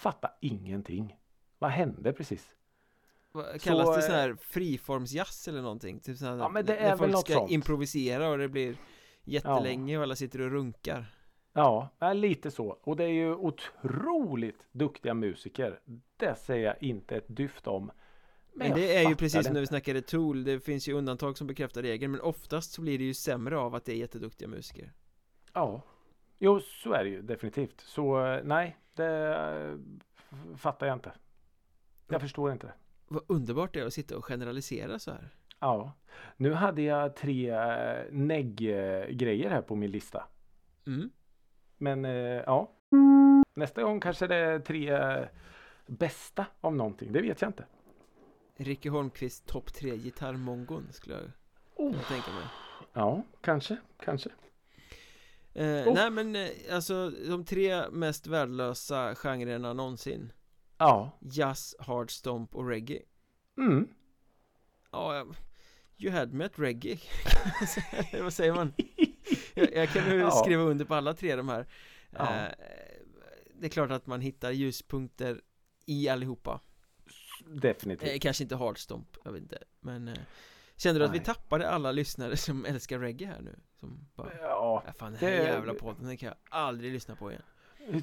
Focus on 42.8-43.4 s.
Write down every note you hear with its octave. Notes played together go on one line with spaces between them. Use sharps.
C#4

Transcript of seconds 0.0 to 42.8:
fattar ingenting. Vad hände precis? Vad kallas så, det sån här eh, friformsjazz eller någonting? Typ sån här, ja men det är väl något ska sånt. improvisera och det blir jättelänge och alla sitter och runkar Ja, lite så. Och det är ju otroligt duktiga musiker. Det säger jag inte ett dyft om. Men, men det är ju precis som när vi snackade Tool Det finns ju undantag som bekräftar regeln Men oftast så blir det ju sämre av att det är jätteduktiga musiker Ja Jo så är det ju definitivt Så eh, nej Det eh, fattar jag inte Jag mm. förstår inte det vad underbart det är att sitta och generalisera så här. Ja. Nu hade jag tre eh, negg-grejer här på min lista. Mm. Men ja,